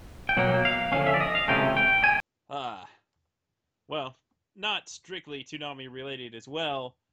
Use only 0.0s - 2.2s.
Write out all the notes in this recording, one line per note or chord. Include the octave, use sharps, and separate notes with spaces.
G5
B2 F#3 A#3 F#5
F5
D3 F3 G#3 C#4 F5
E5
D5
D#5
F5
C#2 C3 E3 A3 C#4 G5
G5
G#5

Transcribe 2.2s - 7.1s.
Ah. well, not strictly Toonami related as well.